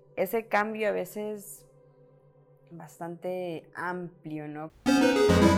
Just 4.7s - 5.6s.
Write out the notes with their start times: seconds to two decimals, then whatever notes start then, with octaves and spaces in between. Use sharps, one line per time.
4.86 B3 C#4 C5
5.01 D#4 B4
5.16 G#4
5.29 F2 F3 G#3
5.42 G3 E4